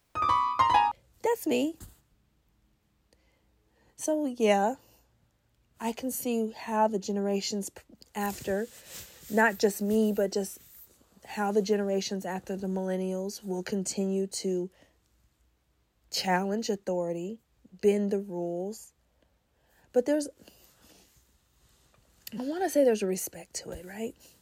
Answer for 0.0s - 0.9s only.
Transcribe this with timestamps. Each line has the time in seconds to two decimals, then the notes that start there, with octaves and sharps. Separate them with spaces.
0.15 D#6
0.22 D6
0.29 B5 C#6
0.59 A#5 C6
0.70 B5
0.74 G#5 A#5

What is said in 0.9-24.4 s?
That's me. So, yeah, I can see how the generations after, not just me, but just how the generations after the millennials will continue to challenge authority, bend the rules. But there's, I want to say there's a respect to it, right?